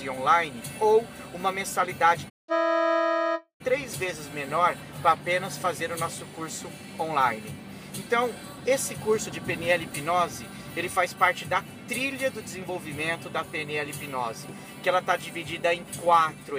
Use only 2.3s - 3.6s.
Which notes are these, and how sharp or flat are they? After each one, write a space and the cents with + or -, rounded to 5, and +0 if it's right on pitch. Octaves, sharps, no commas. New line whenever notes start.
E4 +5 D#5 +0